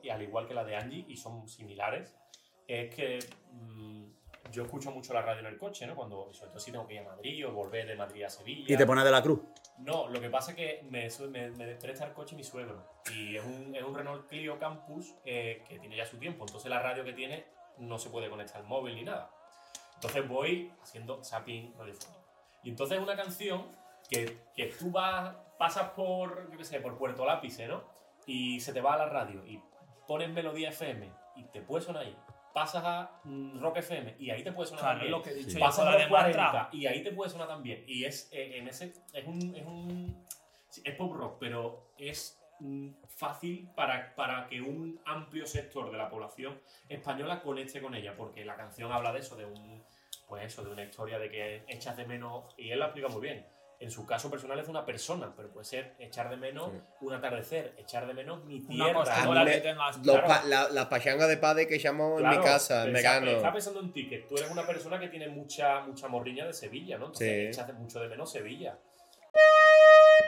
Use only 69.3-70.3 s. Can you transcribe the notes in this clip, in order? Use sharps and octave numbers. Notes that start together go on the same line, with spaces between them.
D#5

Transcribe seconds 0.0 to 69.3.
y al igual que la de Angie, y son similares, es que mm, yo escucho mucho la radio en el coche, ¿no? Cuando, sobre todo si tengo que ir a Madrid o volver de Madrid a Sevilla. Y te pones de la cruz. No, lo que pasa es que me, me, me presta el coche mi suegro. Y es un, es un Renault Clio Campus eh, que tiene ya su tiempo. Entonces la radio que tiene no se puede conectar al móvil ni nada. Entonces voy haciendo zapping radiofónico. Y entonces es una canción que, que tú vas, pasas por, yo qué sé, por Puerto Lápice, ¿no? Y se te va a la radio y pones Melodía FM y te puede sonar ahí. Pasas a mm, Rock FM y ahí te puede sonar Claro, también. lo que he dicho yo Pasas a la los de 40 Mantra. y ahí te puede sonar también. Y es eh, en ese es un es un sí, es pop rock, pero es mm, fácil para, para que un amplio sector de la población española conecte con ella, porque la canción habla de eso, de un pues eso, de una historia de que echas de menos y él la explica muy bien. En su caso personal es una persona, pero puede ser echar de menos un atardecer, echar de menos mi tierra. que tengas. Claro. pa- la- las pachangas de padre que llamamos en mi casa en verano. Estaba pensando en ti, que tú eres una persona que tiene mucha, mucha morriña de Sevilla, ¿no? Entonces Sí. echas mucho de menos Sevilla.